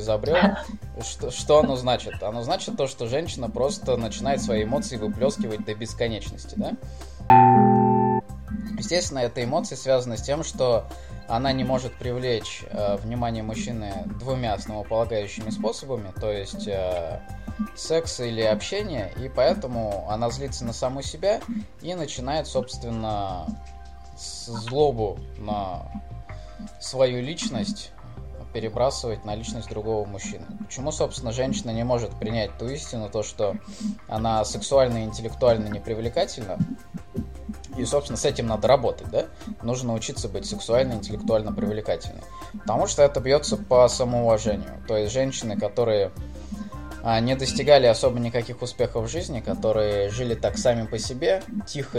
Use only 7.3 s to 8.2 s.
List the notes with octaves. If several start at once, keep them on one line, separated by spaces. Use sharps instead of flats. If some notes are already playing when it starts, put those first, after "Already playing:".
Already playing: B2 G5 A5
G#3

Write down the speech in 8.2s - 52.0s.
Естественно, эта эмоция связана с тем, что она не может привлечь э, внимание мужчины двумя основополагающими способами, то есть э, секс или общение, и поэтому она злится на саму себя и начинает, собственно, злобу на свою личность перебрасывать на личность другого мужчины. Почему, собственно, женщина не может принять ту истину, то, что она сексуально и интеллектуально непривлекательна, и, собственно, с этим надо работать, да? Нужно научиться быть сексуально, интеллектуально привлекательной. Потому что это бьется по самоуважению. То есть женщины, которые а, не достигали особо никаких успехов в жизни, которые жили так сами по себе, тихо